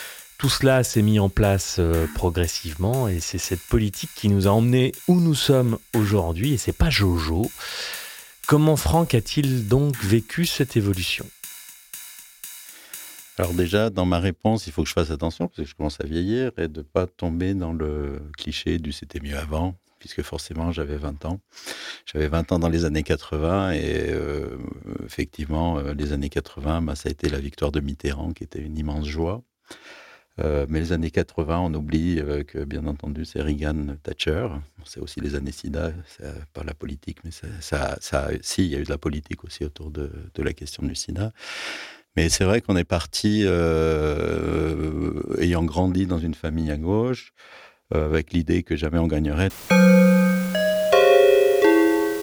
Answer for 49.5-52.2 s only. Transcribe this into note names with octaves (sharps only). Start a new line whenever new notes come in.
F#3 C5 D#6 G6 C#7
D#5
G4 G#4 C5 C#5 F5
E4 G#4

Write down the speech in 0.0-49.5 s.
Tout cela s'est mis en place euh, progressivement et c'est cette politique qui nous a emmenés où nous sommes aujourd'hui et c'est pas Jojo. Comment Franck a-t-il donc vécu cette évolution? Alors déjà, dans ma réponse, il faut que je fasse attention parce que je commence à vieillir et de pas tomber dans le cliché du c'était mieux avant, puisque forcément j'avais 20 ans. J'avais 20 ans dans les années 80 et euh, effectivement, euh, les années 80, bah, ça a été la victoire de Mitterrand qui était une immense joie. Euh, mais les années 80, on oublie que, bien entendu, c'est Reagan Thatcher. C'est aussi les années SIDA, pas la politique, mais ça, ça, ça, si, il y a eu de la politique aussi autour de, de la question du SIDA. Mais c'est vrai qu'on est parti euh, ayant grandi dans une famille à gauche, euh, avec l'idée que jamais on gagnerait.